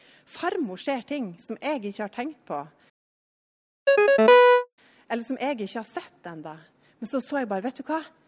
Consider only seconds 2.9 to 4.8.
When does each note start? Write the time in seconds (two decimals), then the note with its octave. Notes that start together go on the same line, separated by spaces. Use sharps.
3.87 C#5
3.97 G#4
4.08 C#5
4.18 A3
4.28 B4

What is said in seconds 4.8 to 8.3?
eller som jeg ikke har sett ennå. Men så så jeg bare Vet du hva?